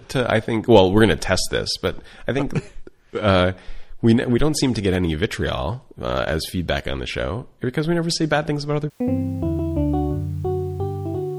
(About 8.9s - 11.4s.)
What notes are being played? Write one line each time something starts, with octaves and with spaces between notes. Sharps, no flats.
B3
G2 E3 C4
E2 D3 E4
E4
D2 D3 D4
F#4
F#2 D3
F#2 D3 F#4
G2 D3 G4
E4
D3 F#4